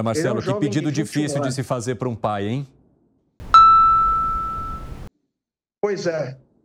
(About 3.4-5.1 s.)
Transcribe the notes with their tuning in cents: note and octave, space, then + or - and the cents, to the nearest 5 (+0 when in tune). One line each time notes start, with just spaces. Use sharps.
E6 +5